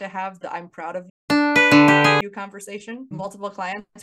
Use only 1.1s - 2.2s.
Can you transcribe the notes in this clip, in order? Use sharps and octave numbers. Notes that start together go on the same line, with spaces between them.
D4
B4
D3
G4
G#4